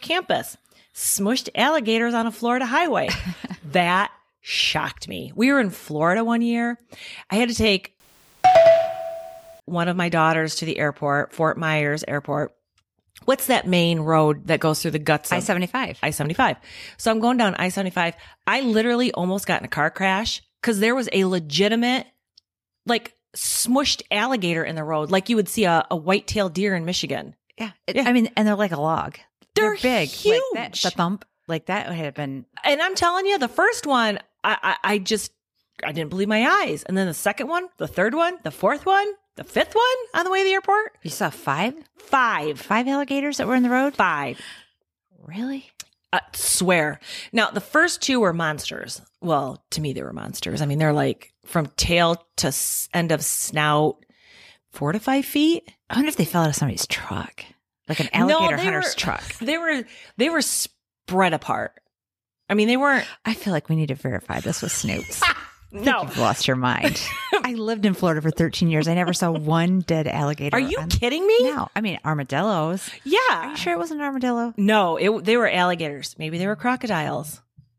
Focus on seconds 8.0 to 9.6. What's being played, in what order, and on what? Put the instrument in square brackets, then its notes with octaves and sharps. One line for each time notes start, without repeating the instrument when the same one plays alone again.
[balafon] F#5
E5
E5